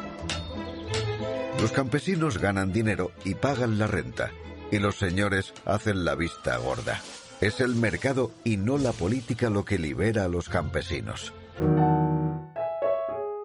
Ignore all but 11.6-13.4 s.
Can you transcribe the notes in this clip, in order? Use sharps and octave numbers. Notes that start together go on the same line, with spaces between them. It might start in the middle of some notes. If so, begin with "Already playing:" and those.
Already playing: E2 D#3 F#3
F#5 A5
E5 G#5
C#5 E5
G#4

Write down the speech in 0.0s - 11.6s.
Los campesinos ganan dinero y pagan la renta, y los señores hacen la vista gorda. Es el mercado y no la política lo que libera a los campesinos.